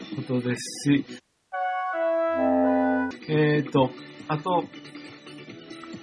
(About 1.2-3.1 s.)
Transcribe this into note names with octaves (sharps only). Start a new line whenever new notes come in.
C#5 F#5
E4 E5
F2
B4